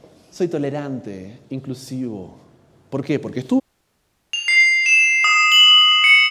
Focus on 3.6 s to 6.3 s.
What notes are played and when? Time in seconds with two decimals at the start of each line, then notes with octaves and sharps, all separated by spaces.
4.33 F7
4.48 C7
4.86 E7
5.24 D#6
5.52 F#7
6.04 C#7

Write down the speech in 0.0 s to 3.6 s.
Soy tolerante, inclusivo. ¿Por qué? Porque es tu